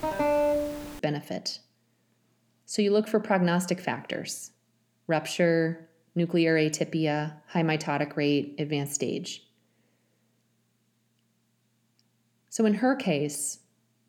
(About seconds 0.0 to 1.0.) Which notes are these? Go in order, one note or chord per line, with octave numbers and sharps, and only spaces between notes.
D#4
G3
D4